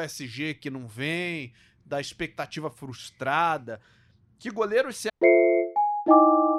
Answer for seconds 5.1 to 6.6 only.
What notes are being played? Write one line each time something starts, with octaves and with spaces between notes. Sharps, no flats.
F4 A4 C5 E5 C7 C#7
G#5
D#4 E4 D#5 G5 G#5 D6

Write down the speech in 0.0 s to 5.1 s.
SG que não vem, da expectativa frustrada, que goleiros você